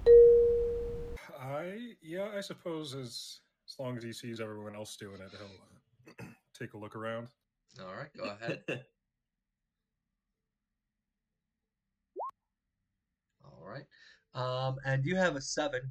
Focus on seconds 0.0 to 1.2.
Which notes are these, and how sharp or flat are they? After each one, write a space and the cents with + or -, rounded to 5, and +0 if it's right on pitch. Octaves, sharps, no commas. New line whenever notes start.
A#4 +25